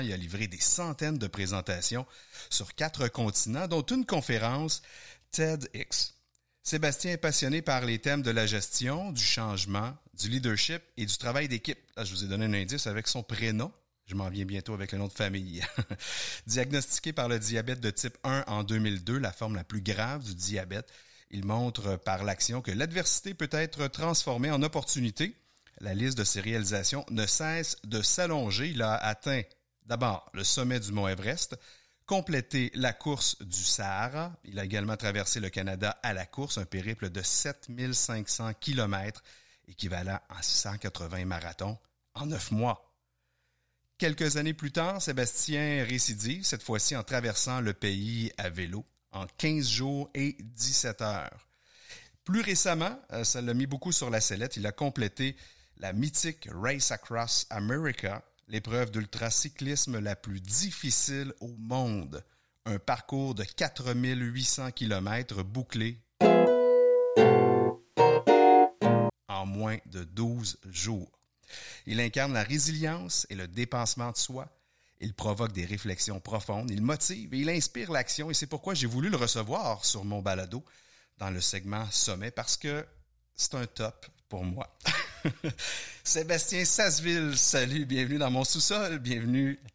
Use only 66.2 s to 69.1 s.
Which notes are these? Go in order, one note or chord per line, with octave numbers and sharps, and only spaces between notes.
F3 G#3 B3 G#4 E5
B4
G#2 B2 C4 F4 G4 A4
E2 B2 D#3 A#4 C5
D4 F4 F#4 G#4 A#4
A#2 D#3 G#3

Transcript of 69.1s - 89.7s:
en moins de 12 jours. Il incarne la résilience et le dépassement de soi. Il provoque des réflexions profondes, il motive et il inspire l'action et c'est pourquoi j'ai voulu le recevoir sur mon balado dans le segment sommet parce que c'est un top pour moi. Sébastien Sasseville, salut, bienvenue dans mon sous-sol, bienvenue